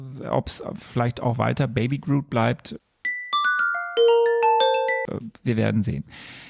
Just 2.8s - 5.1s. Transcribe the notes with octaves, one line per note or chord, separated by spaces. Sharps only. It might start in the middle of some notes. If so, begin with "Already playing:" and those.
B6
D6
F#6
F6
F5
A#4
A#5
A6
A5
C5
E7
B6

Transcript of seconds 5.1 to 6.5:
Äh, wir werden sehen.